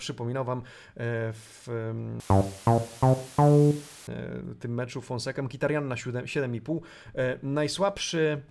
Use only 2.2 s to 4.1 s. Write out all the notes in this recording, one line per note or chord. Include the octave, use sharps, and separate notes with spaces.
G2
A#2
C3
D3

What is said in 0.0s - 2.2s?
przypominał wam e, w